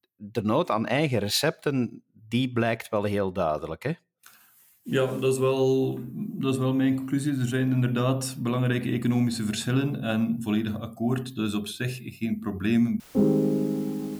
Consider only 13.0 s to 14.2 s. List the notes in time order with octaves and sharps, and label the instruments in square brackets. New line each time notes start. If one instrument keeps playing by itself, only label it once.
[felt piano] D#3 G3 G#3 C4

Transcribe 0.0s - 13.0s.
de nood aan eigen recepten, die blijkt wel heel duidelijk. Hè? Ja, dat is, wel, dat is wel mijn conclusie. Er zijn inderdaad belangrijke economische verschillen en volledig akkoord. Dat is op zich geen probleem.